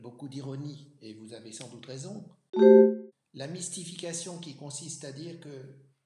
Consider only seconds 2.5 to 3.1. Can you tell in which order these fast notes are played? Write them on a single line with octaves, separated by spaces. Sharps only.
F#4 A3 G4 C5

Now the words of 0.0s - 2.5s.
beaucoup d'ironie, et vous avez sans doute raison,